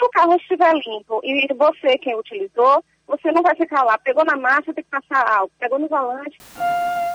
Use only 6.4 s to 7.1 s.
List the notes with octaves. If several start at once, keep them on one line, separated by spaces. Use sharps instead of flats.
F5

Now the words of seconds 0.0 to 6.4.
o carro estiver limpo e você quem utilizou, você não vai ficar lá, pegou na marcha, tem que passar álcool, pegou no volante,